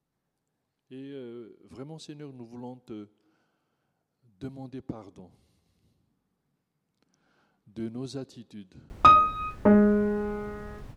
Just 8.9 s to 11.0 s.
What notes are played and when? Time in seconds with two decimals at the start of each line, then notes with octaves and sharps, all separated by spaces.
9.05 D#6
9.65 G#3